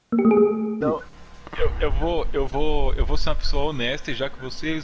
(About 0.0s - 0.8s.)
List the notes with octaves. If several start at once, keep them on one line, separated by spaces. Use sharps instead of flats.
A#3
G4
A3
G#4
A3